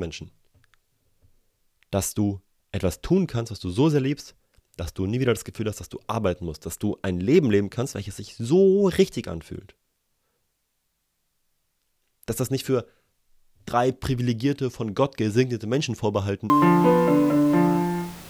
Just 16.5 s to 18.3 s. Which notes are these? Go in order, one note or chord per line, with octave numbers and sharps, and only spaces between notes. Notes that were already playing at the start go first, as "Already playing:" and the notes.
Already playing: D3 C6
F3
B3
D3
D3
F3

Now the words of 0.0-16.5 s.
Menschen, dass du etwas tun kannst, was du so sehr liebst, dass du nie wieder das Gefühl hast, dass du arbeiten musst, dass du ein Leben leben kannst, welches sich so richtig anfühlt. Dass das nicht für drei privilegierte, von Gott gesegnete Menschen vorbehalten